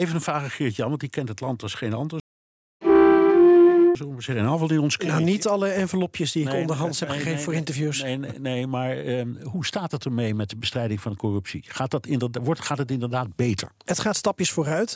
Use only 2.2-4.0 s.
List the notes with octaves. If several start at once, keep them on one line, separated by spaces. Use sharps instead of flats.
E4 G4
F4